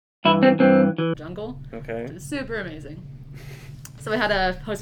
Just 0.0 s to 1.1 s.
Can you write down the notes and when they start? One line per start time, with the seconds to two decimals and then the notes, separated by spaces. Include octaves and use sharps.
0.25 G2 E3 E4
0.43 C4
0.60 G2 E3 C4
0.98 E3